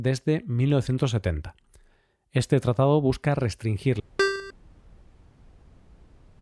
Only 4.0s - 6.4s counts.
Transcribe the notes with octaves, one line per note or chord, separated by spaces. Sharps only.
G4 G6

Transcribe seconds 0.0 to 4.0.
desde 1970. Este tratado busca restringir